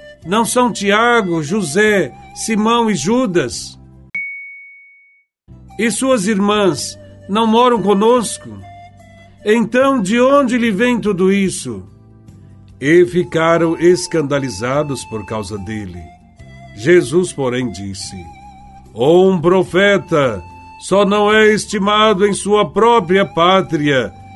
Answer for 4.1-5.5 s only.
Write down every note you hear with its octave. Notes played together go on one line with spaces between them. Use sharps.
C#7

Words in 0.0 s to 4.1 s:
não são Tiago, José, Simão e Judas?